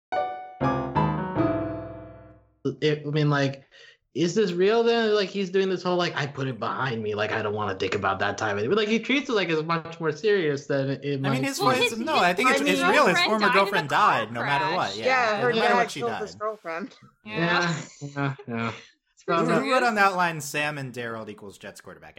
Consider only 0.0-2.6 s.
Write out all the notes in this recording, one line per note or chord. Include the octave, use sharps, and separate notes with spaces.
D5 F#5
C#2 C3 C4 G#5 D6
D#2 G#3 A5 B5
F#3
B1 G#2 D3 E4 D#6